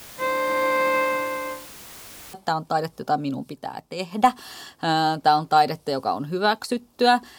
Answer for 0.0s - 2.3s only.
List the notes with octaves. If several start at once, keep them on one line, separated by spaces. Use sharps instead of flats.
D4 C5